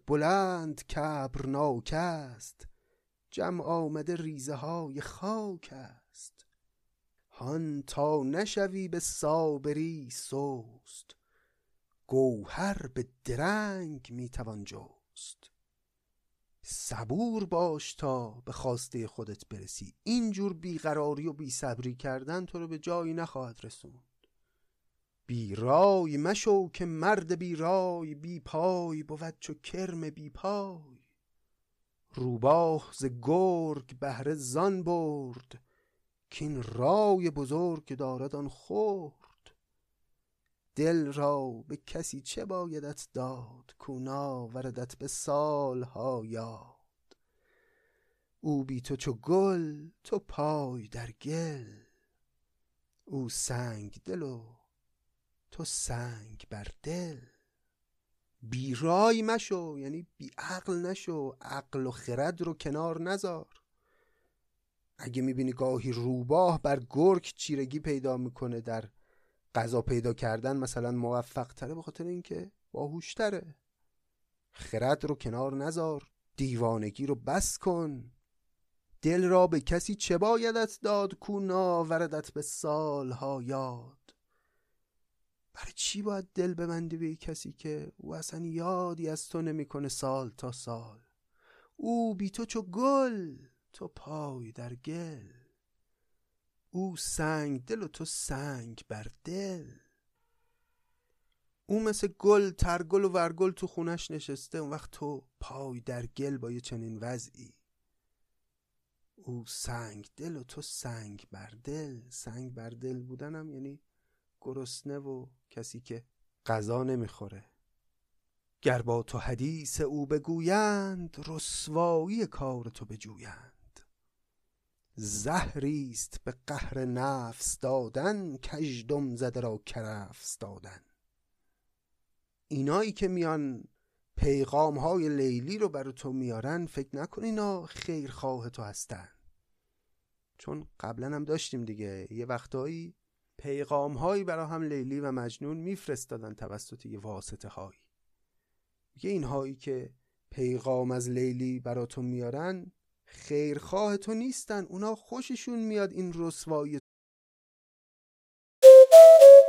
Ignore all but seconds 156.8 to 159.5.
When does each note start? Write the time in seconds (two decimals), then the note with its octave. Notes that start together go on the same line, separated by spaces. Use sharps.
158.63 C5
158.92 E5
159.20 C#5